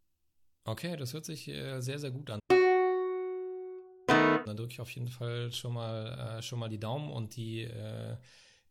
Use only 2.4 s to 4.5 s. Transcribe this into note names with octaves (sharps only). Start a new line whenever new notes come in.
F#4
D#3 A3 B3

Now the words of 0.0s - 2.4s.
Okay, das hört sich äh, sehr, sehr gut an.